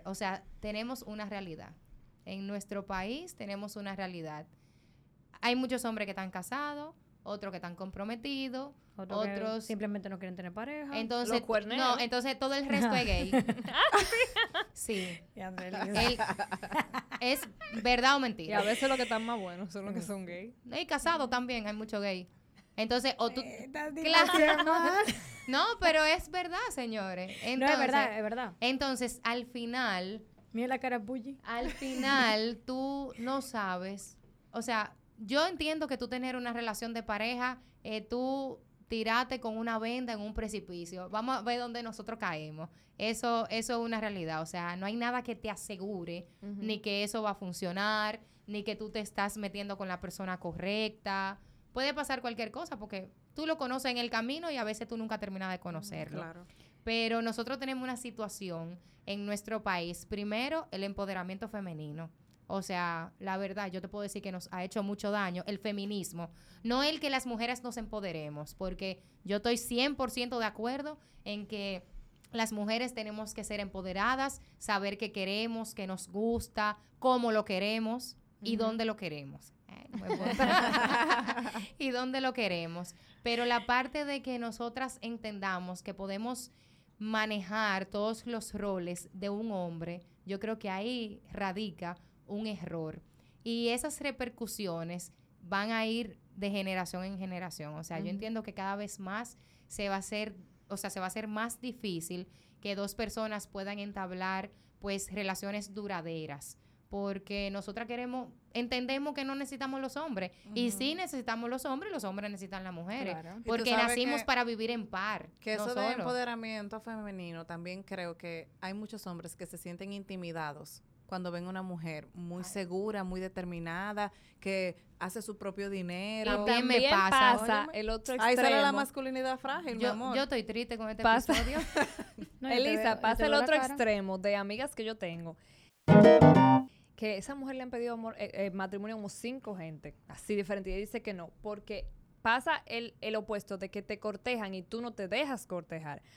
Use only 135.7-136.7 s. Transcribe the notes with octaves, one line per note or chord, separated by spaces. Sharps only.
D#3 F3 G#3 B3
B3 E4 A#4 D#5 E5
D#3 B3 D4 E5 A5
C3 C4 D5 A#5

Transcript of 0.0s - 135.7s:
O sea, tenemos una realidad. En nuestro país tenemos una realidad. Hay muchos hombres que están casados, otros que están comprometidos, Otros simplemente no quieren tener pareja. Entonces, Los no, entonces todo el resto es gay. sí. Ya, El- es verdad o Y mentira. a veces los que están más buenos son los que son gay. Y casados también, hay mucho gay. Entonces, o tú... Eh, Claro. No, pero es verdad, señores. no, es verdad, es verdad. Entonces, al final, Mira la cara bully. al final tú no sabes, o sea, yo entiendo que tú tener una relación de pareja, eh, tú tirate con una venda en un precipicio, vamos a ver dónde nosotros caemos. Eso, eso es una realidad, o sea, no hay nada que te asegure ni que eso va a funcionar, ni que tú te estás metiendo con la persona correcta. Puede pasar cualquier cosa porque tú lo conoces en el camino y a veces tú nunca terminas de conocerlo. Claro. Pero nosotros tenemos una situación en nuestro país. Primero, el empoderamiento femenino. O sea, la verdad, yo te puedo decir que nos ha hecho mucho daño el feminismo. No el que las mujeres nos empoderemos, porque yo estoy 100% de acuerdo en que las mujeres tenemos que ser empoderadas, saber qué queremos, qué nos gusta, cómo lo queremos y dónde lo queremos. Eh, y dónde lo queremos. Pero la parte de que nosotras entendamos que podemos manejar todos los roles de un hombre, yo creo que ahí radica un error. Y esas repercusiones van a ir de generación en generación. O sea, yo entiendo que cada vez más se va a hacer, o sea, se va a hacer más difícil que dos personas puedan entablar pues relaciones duraderas porque nosotras queremos, entendemos que no necesitamos los hombres. Y sí necesitamos los hombres, los hombres necesitan las mujeres. Claro. Y Porque nacimos que- para vivir en par. Que no eso de empoderamiento femenino, también creo que hay muchos hombres que se sienten intimidados cuando ven una mujer muy segura, muy determinada, que hace su propio dinero. También me pasa, el otro Ahí extremo. sale la masculinidad frágil, mi amor. yo estoy triste con este Pasa. episodio. No, Elisa, veo- pasa el otro extremo de amigas que yo tengo,